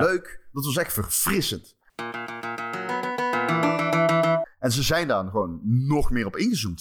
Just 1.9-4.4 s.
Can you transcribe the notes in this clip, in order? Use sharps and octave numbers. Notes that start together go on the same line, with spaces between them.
A#2
A#2
A#2
A#2
A#2
F#3
B3
B3
B3
A#2
E3
D4
E3
E3
E3
E3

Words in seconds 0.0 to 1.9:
leuk. Dat was echt verfrissend.